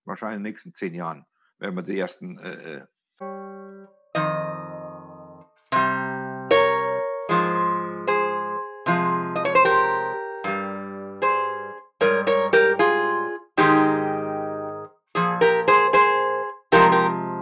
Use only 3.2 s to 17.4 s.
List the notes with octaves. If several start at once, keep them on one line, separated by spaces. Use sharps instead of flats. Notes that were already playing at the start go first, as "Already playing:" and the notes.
Already playing: G3 C#5
F2 D#3 D#5
C3 G3
A#4 C#5
G#2 F3 G#3
G#4 C5
C3 F3 G#3
D#5
C#5
C5
G4 A#4
G2 G3
G#4 C5
G#2 G3 A#4 C#5
A#4 C#5
G4 A#4
F4 G#4
G#2 D#3 G#3 D#4 G4
A#2 F3 G#4
G4 A#4
G#4 C5
G#4 C5
C3 F3 G#3 G4 A#4
G4 A#4